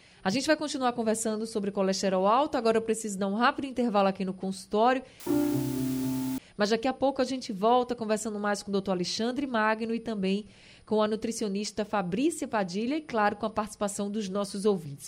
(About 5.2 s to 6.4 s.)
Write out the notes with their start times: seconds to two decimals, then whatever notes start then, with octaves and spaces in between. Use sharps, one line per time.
5.26 C2 D4 F4
5.51 C3
5.75 C3
6.01 C3